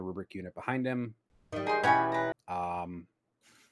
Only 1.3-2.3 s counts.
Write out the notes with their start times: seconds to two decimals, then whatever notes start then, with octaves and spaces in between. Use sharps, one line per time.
1.52 D#3 G3
1.67 D#4 G#4 C6
1.83 B2 E3 G3 C#4 C#5 F#5 G#5 B5
2.12 B4 A#5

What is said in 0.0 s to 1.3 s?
rubric unit behind him.